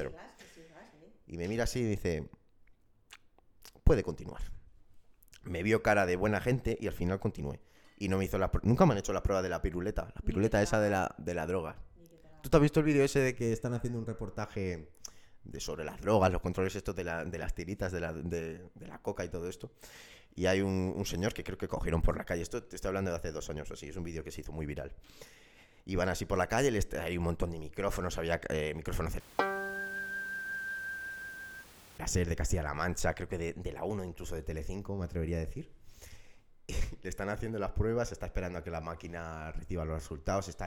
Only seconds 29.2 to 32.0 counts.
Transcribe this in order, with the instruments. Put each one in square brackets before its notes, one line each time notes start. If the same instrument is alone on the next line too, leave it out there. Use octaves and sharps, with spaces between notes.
[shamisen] G3 [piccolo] G6